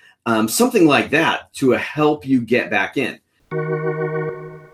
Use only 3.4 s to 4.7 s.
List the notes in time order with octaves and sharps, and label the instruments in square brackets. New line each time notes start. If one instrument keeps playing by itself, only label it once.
[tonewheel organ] D#3 F#4